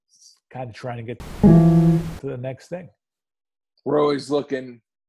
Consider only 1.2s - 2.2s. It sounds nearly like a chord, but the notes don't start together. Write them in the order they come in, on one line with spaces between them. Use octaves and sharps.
G#3 E3 F3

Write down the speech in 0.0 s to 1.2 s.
kind of trying to get